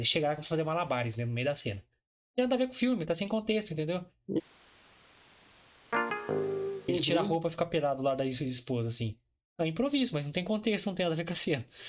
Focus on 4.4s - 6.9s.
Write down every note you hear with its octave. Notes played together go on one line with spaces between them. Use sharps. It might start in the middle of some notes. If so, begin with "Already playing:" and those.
A#3 D4 F4
G#4
G#1 G4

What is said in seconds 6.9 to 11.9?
Ele tira a roupa e fica pelado lá da sua esposa, assim. É improviso, mas não tem contexto, não tem nada a ver com a cena.